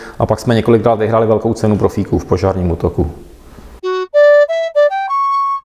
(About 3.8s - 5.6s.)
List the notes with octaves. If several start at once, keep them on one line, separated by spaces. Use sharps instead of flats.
F#4
D5
E5
D5
G5
C#6